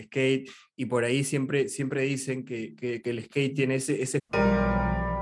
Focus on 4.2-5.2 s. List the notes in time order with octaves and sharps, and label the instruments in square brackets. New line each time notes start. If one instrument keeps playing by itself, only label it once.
[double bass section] B1 E3 F3 [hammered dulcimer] G3 [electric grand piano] A#4 D#7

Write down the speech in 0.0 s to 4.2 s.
skate y por ahí siempre, siempre dicen que, que, que el skate tiene ese, ese